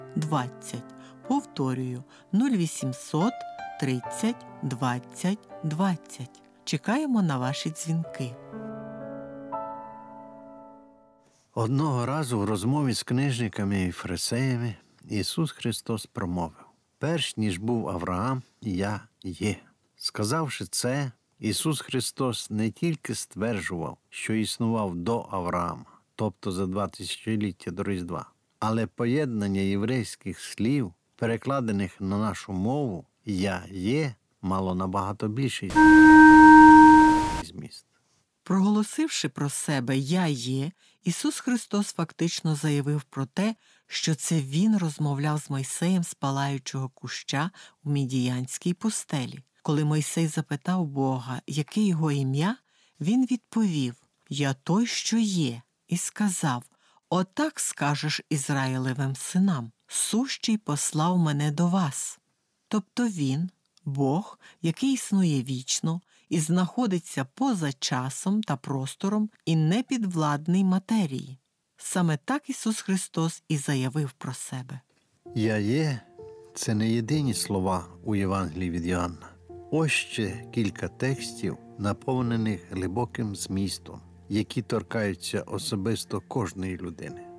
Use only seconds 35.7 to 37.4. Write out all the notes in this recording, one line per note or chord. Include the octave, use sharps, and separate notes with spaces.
D#4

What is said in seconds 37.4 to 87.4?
зміст. Проголосивши про себе Я є, Ісус Христос фактично заявив про те, що це Він розмовляв з Мойсеєм з палаючого куща у Мідіянській пустелі. Коли Мойсей запитав Бога, яке його ім'я, він відповів Я той, що є, і сказав Отак скажеш Ізраїлевим синам, сущий послав мене до вас. Тобто він, Бог, який існує вічно і знаходиться поза часом та простором і не підвладний матерії. Саме так Ісус Христос і заявив про себе. Я є це не єдині слова у Євангелії від Йоанна. Ось ще кілька текстів, наповнених глибоким змістом, які торкаються особисто кожної людини.